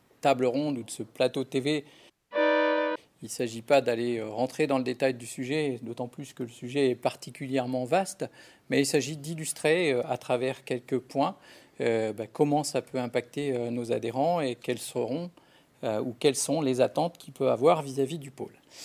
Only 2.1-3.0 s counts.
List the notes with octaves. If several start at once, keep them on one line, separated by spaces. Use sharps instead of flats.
D#4 B4 D5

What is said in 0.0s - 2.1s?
table ronde ou de ce plateau TV,